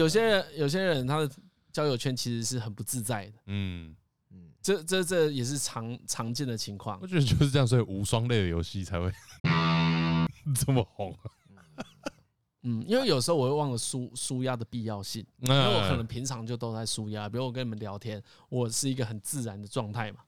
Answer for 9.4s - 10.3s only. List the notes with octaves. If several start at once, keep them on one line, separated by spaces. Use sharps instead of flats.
E2